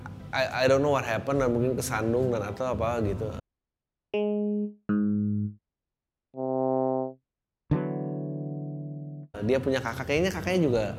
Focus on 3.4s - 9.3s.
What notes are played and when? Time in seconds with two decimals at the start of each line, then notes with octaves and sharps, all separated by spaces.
4.14 G#3
4.89 G#2
6.37 C3
7.71 D3 E3 F#3 B3